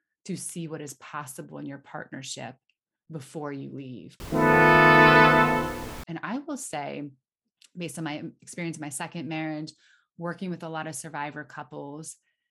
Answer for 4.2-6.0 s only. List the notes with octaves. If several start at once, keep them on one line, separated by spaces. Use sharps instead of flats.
D#3 F3 A3 B3 F4 A4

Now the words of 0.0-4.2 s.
to see what is possible in your partnership before you leave.